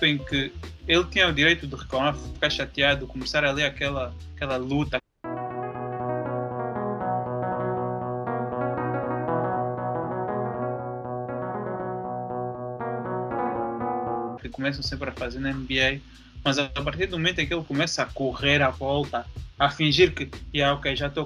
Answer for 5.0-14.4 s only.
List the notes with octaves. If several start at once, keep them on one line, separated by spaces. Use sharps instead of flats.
B2 E4
F#4
B2 F#4
G#4
B2 G#4
F#4
B2
D#4
B2 C#4
B2
A#3
B2 G#3
B2 F#3
B2
F#3
B2
F#3
B2
B2
B2 A#3
B2
C#4
B2 D#4
C#4
B2
D#4
B2 E3
F#3
B2
B2 F#3
E3
B2
F#3
B2 G#3
A#3
B2
C#4
B2
B2
B2 C#4
F#3
B2 G#3
F#3
B2 F#3
B2
B2
B2
B2 A#3
B2 F#3
A#2 C#4
B3
C#4
A#2
A#2 B3
A#2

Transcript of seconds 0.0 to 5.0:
em que ele tinha o direito de reclamar, ficar chateado, começar a ler aquela, aquela luta